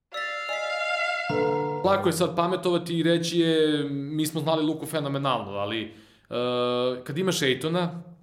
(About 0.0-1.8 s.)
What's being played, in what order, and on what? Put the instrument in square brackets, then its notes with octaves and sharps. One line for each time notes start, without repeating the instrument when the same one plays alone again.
[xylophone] D5 A6 [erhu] F5 [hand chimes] E6 B6
[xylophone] D5 B6 [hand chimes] D#5 G#5
[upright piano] D3 [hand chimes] A#3 B4 [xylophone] A#5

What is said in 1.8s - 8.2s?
Lako je sad pametovati i reći je, mi smo znali Luku fenomenalno, ali uh, kad imaš Ejtona,